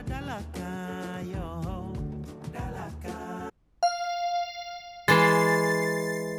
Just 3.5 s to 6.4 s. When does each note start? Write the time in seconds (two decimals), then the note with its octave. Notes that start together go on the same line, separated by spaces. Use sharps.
3.83 F5
5.08 E3 G#3 A6 C7